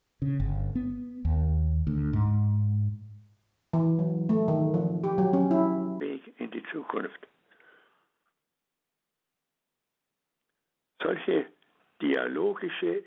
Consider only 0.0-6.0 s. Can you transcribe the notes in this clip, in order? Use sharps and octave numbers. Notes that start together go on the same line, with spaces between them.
C#3
G1
B3
D#2
D2
G#2
E3
F#3
A3
D#3
F3
G4
F#3
C#4
E4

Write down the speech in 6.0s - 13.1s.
Weg in die Zukunft. Solche dialogische